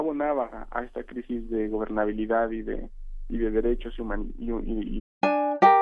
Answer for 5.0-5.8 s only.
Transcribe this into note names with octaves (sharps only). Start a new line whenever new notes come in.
D4 G#5
G4 A#4 G5